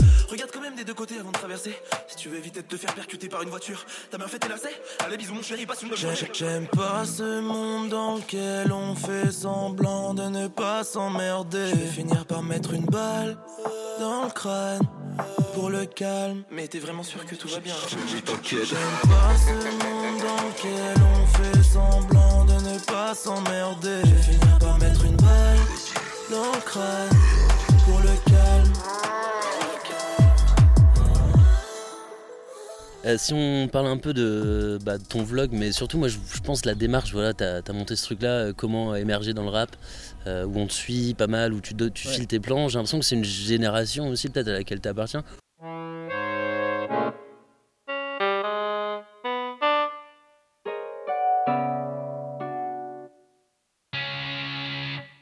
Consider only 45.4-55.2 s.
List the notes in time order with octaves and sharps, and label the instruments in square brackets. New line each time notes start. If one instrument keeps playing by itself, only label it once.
[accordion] E3
G#2 C5 C#5
A#2 C#3 G#3 A3 C#4
[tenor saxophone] C#4
G3
G#3
B3
D4
[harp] G#4 A#4 C5 C#5 D#5
D5 F#5
C#3 B3 C#4 D5 E5
D4 F#4
[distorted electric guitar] C#2 C#4